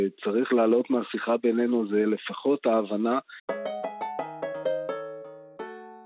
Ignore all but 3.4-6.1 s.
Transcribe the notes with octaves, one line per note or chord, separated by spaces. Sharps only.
G#3 C#5 E5
D#5 F#5
G#3 E5 G#5
F#5 A5
D#3 E5 G#5
C#5 E5
D#3
C5 D#5
D#3 A4 C#5
D#3
A3 F#4 A4